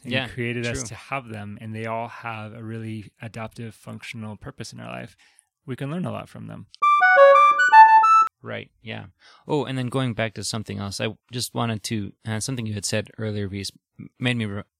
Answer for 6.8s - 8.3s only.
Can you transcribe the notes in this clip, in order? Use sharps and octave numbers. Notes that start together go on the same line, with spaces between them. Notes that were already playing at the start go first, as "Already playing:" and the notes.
D6
F#5
C#5
D6
F#6
A5
A5
E6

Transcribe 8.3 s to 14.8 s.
Right. Yeah. Oh, and then going back to something else, I just wanted to uh, something you had said earlier, Rhys, made me